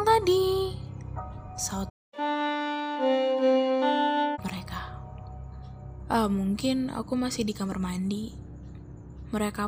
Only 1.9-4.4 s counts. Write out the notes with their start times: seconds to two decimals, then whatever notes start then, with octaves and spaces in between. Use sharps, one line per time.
2.16 D4
2.99 C4
3.40 C4
3.82 D4